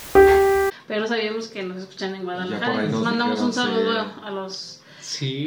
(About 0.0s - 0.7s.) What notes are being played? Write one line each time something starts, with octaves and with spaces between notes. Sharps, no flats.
G4